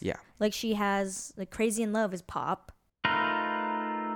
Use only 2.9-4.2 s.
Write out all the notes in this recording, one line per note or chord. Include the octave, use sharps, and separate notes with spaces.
A3 D#4 F4 A#4 B4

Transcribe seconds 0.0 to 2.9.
yeah. Like she has like Crazy in Love is pop.